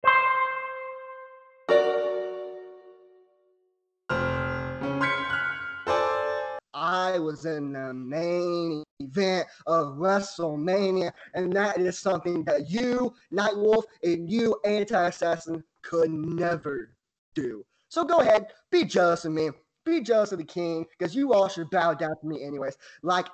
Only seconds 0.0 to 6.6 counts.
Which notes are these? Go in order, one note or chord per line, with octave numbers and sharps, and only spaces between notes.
C5 C6
F#4 A#4 D5
F1 C5 F6
C#3 C#4
C6 F6 G6 G#6 B6 C#7
F6 F#6
A4 C5 D5 G#5